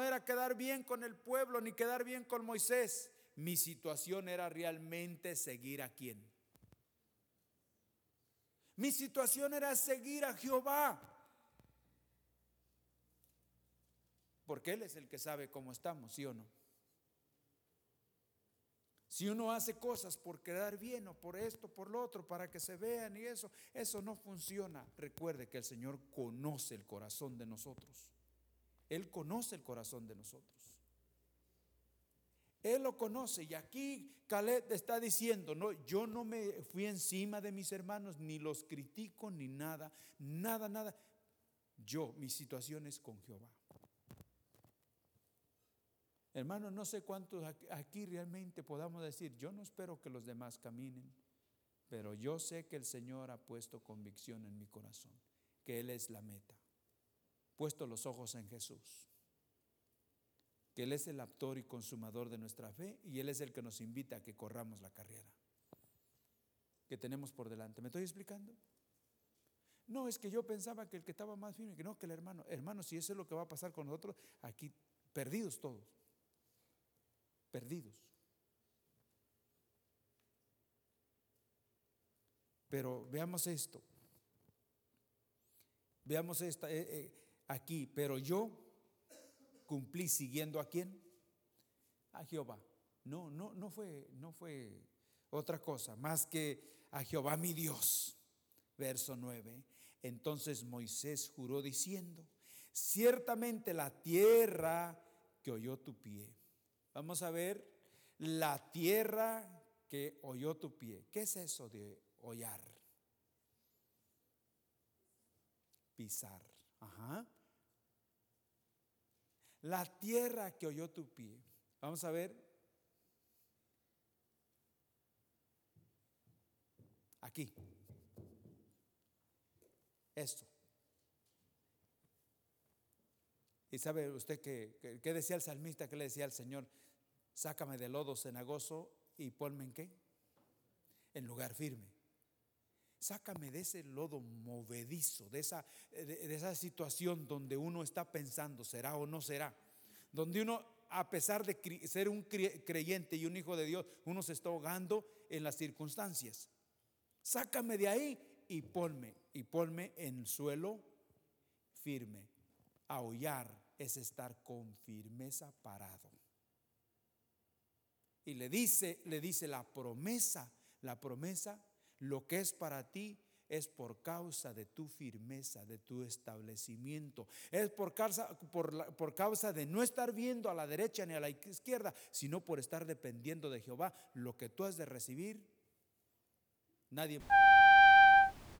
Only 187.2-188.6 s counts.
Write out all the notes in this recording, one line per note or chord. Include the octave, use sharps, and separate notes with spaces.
G5